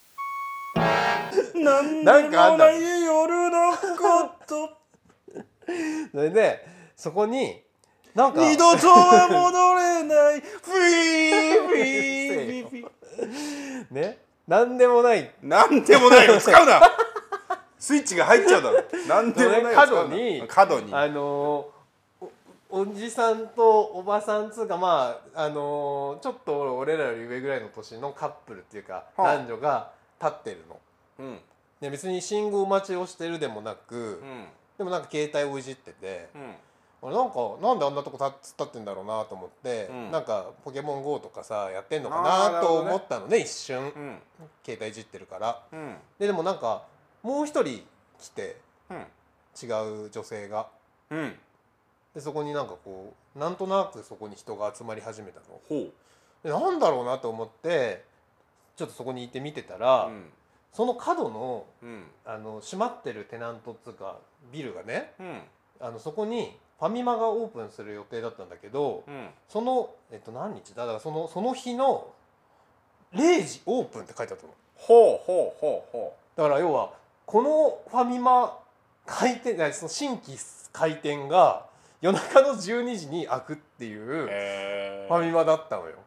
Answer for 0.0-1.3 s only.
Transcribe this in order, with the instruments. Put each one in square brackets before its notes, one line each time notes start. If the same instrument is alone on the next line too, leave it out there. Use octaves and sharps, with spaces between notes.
[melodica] C#6
[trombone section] A2 [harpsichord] E3 [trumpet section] G3 A3 A#3 [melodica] G#4